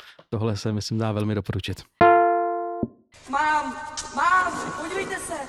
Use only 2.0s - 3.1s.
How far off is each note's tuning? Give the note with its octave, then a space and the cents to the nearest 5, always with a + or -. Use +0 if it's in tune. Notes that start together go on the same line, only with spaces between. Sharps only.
F4 -10 A4 +30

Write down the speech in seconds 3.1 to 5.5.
Mám, mám, podívejte se,